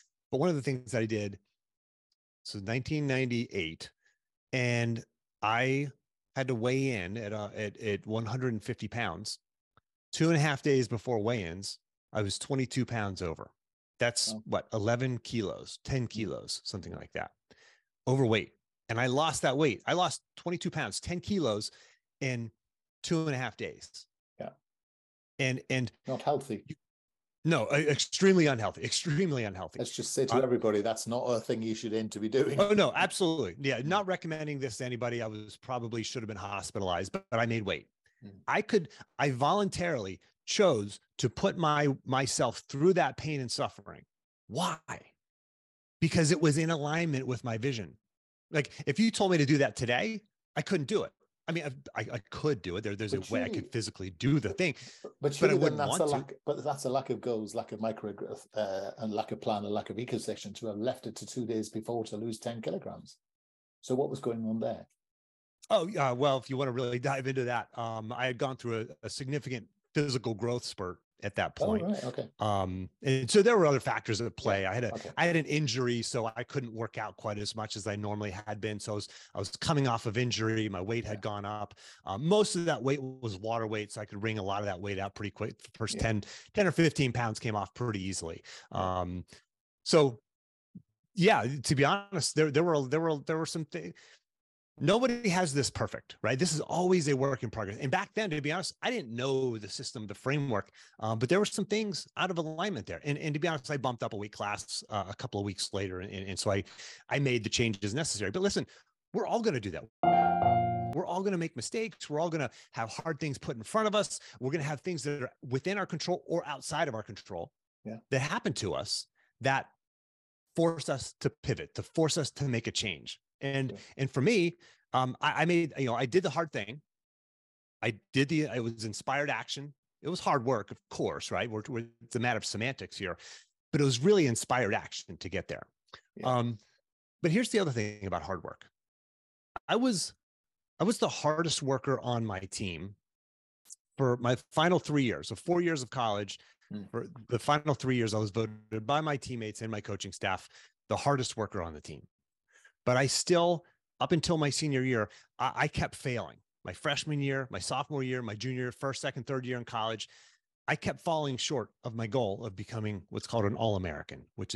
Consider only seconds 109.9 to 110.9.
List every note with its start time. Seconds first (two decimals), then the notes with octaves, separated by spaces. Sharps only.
110.03 F3 F5
110.13 G5
110.22 F5
110.42 A#2 F5